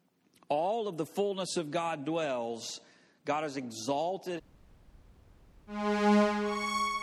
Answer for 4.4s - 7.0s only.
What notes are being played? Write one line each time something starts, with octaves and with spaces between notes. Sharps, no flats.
G#3
C#6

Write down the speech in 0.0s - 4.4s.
all of the fullness of God dwells, God has exalted